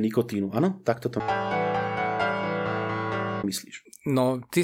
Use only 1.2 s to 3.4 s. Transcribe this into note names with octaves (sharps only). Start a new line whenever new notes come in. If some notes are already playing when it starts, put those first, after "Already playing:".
Already playing: A2 G#5
G3 G5
E3 F#5
A2 G5
A2 F#5
G3 F5
E3
A2
A2
G3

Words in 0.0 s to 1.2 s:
nikotínu. Áno? Takto to